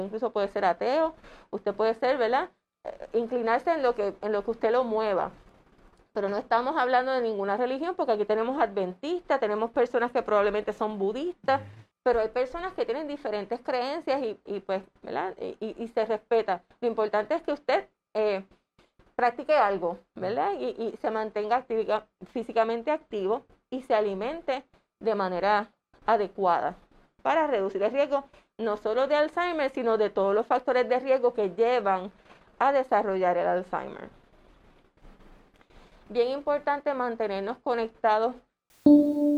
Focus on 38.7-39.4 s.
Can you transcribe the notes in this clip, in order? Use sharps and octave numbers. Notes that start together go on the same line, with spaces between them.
D4